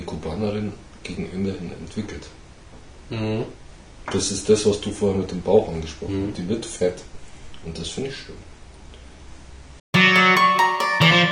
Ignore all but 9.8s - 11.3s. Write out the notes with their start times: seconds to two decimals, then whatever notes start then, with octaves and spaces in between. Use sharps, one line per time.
9.94 F#3 D5
10.16 D5
10.37 C#6
10.59 A#5
10.80 D5
11.01 E3 D5
11.12 F3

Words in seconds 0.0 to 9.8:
Kubanerin gegen Ende hin entwickelt. Mhm. Das ist das, was du vorher mit dem Bauch angesprochen hast. Die wird fett. Und das finde ich schön.